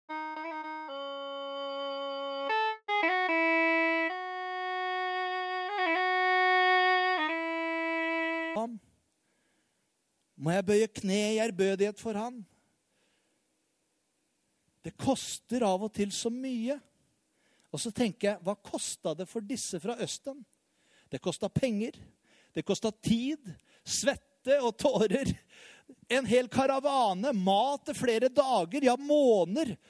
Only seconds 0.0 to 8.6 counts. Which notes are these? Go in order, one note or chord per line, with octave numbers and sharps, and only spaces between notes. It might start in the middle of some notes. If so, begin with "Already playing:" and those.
D#4
D#4
E4
D#4
D#4
C#4
A4
G#4
E4
F#4
E4
F#4
G#4
F#4
E4
F#4
D#4
E4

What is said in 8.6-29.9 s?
ham? Må jeg bøye kne i ærbødighet for han? Det koster av og til så mye. Og så tenker jeg, hva kosta det for disse fra Østen? Det kosta penger. Det kosta tid, svette og tårer. En hel karavane, mat til flere dager, ja måneder,